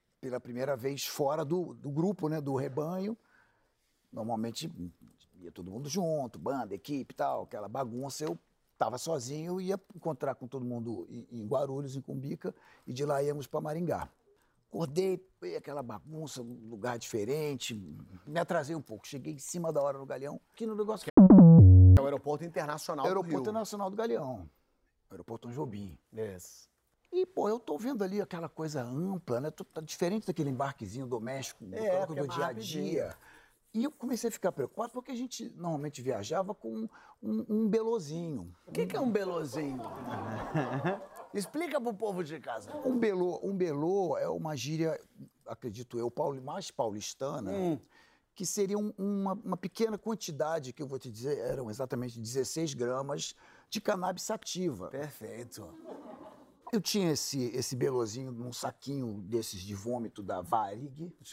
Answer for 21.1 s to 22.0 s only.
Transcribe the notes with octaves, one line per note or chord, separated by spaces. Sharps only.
F#3
F#3
E3
F#2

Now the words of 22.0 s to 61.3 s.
é o aeroporto internacional Aeroporto do Rio. Internacional do Galeão, Aeroporto Anjobim. Isso. E, pô, eu tô vendo ali aquela coisa ampla, né? Tô- Tá diferente daquele embarquezinho doméstico do, É, do é dia a dia. E eu comecei a ficar preocupado porque a gente normalmente viajava com um, um belozinho. O que, que é um belozinho? Explica pro povo de casa. Um belô, um belô é uma gíria, acredito eu, mais paulistana, Hum. Que seria um- uma, uma pequena quantidade, que eu vou te dizer, eram exatamente 16 gramas de cannabis sativa. Perfeito. Eu tinha esse, esse belozinho num saquinho desses de vômito da Varig.